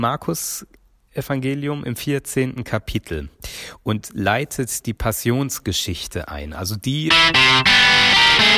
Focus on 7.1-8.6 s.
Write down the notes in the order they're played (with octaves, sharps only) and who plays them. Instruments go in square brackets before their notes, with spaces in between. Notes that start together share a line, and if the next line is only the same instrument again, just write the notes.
[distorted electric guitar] E3
C3
G3 B3
G4 A#4
A3 G#4